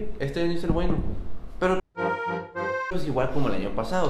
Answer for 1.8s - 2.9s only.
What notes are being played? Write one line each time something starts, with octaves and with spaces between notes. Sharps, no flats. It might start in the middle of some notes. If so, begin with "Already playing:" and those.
G2 F3 A#4
G2 F3
G2 F3 C5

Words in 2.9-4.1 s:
pues igual como el año pasado,